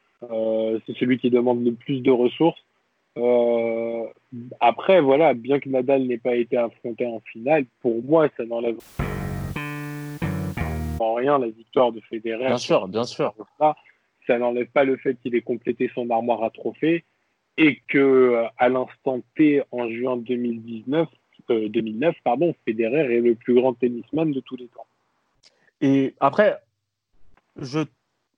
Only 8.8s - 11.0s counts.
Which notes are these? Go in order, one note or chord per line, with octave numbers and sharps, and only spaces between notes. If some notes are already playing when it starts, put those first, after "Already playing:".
F#1 D#2 G#2
D3
F#2 D3 E3
D#2 A#2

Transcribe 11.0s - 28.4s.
en rien la victoire de Federer. Bien sûr, bien sûr. Ça, ça n'enlève pas le fait qu'il ait complété son armoire à trophées et que euh, à l'instant T, en juin 2019, euh, 2009, pardon, Federer est le plus grand tennisman de tous les temps. Et après, je,